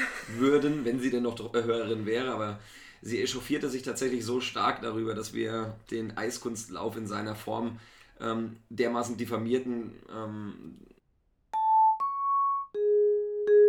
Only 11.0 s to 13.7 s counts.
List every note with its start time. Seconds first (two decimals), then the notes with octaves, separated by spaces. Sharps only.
11.54 A5
12.00 C#6
12.75 G#4
13.48 G#4